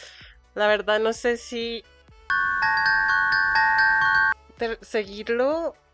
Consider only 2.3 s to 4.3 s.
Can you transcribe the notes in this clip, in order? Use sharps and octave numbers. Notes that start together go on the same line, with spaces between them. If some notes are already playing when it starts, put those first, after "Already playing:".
Already playing: C#6 F#6 G6 A6
A5 G#6 A#6
G#6
G6 A6
C#6 F#6 G#6
G6 A6
A5 G#6 A#6
G6 A6
C#6 F#6 G6
G6